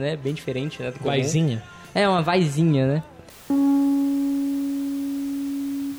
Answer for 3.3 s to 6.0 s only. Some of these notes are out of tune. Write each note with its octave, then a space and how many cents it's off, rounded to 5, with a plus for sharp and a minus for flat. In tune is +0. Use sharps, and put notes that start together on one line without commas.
C#4 +10